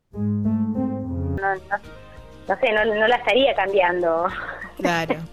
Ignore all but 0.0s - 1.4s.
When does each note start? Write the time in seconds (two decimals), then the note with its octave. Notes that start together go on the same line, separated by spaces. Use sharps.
0.14 G#2 G#3
0.44 A3
0.75 C4
1.04 F2 C#3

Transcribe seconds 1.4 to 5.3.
no, no, no sé, no, no la estaría cambiando. Claro,